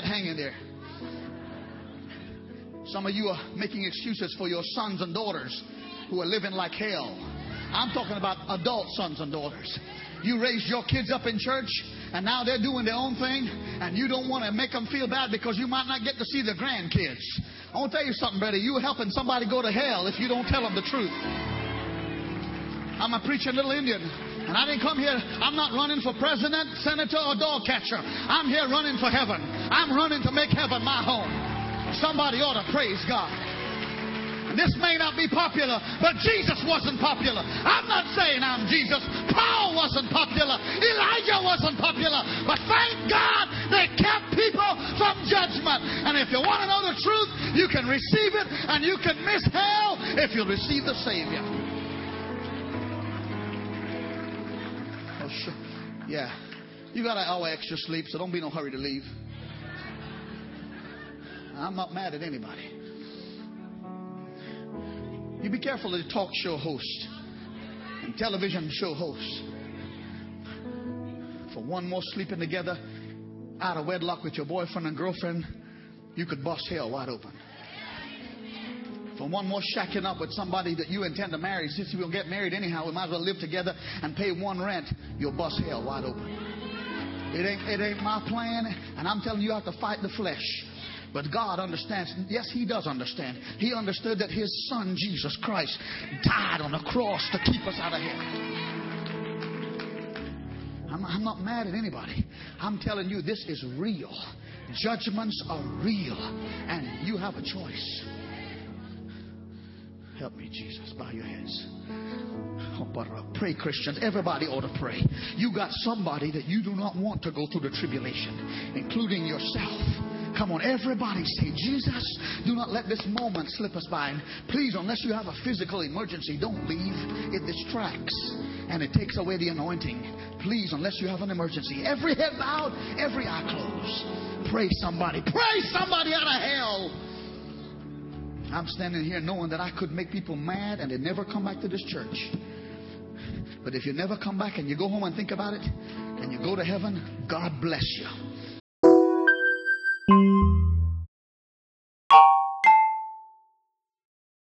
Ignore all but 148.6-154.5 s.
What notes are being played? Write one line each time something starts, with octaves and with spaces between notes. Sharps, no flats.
E4 F#4 B4
G6
G3 C6
E2
G5 A#5 C#6
A5 C7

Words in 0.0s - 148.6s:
hang in there. Some of you are making excuses for your sons and daughters who are living like hell. I'm talking about adult sons and daughters. You raised your kids up in church, and now they're doing their own thing, and you don't want to make them feel bad because you might not get to see their grandkids. I want to tell you something, brother. You're helping somebody go to hell if you don't tell them the truth. I'm a preaching little Indian. And I didn't come here, I'm not running for president, senator, or dog catcher. I'm here running for heaven. I'm running to make heaven my home. Somebody ought to praise God. This may not be popular, but Jesus wasn't popular. I'm not saying I'm Jesus. Paul wasn't popular. Elijah wasn't popular. But thank God they kept people from judgment. And if you want to know the truth, you can receive it and you can miss hell if you receive the Savior. Oh, sure. Yeah. You got an oh, hour extra sleep, so don't be no hurry to leave. I'm not mad at anybody. You be careful of talk show host and television show host. For one more sleeping together out of wedlock with your boyfriend and girlfriend, you could bust hell wide open. For one more shacking up with somebody that you intend to marry, since will get married anyhow, we might as well live together and pay one rent, you'll bust hell wide open. It ain't, it ain't my plan, and I'm telling you, you have to fight the flesh. But God understands. Yes, He does understand. He understood that His Son, Jesus Christ, died on the cross to keep us out of hell. I'm, I'm not mad at anybody. I'm telling you, this is real. Judgments are real. And you have a choice. Help me, Jesus. Bow your heads. Oh, uh, pray, Christians. Everybody ought to pray. You got somebody that you do not want to go through the tribulation, including yourself. Come on, everybody say, Jesus, do not let this moment slip us by. And please, unless you have a physical emergency, don't leave. It distracts and it takes away the anointing. Please, unless you have an emergency. Every head bowed, every eye closed. Pray somebody. Pray somebody out of hell. I'm standing here knowing that I could make people mad and they never come back to this church. But if you never come back and you go home and think about it and you go to heaven, God bless you.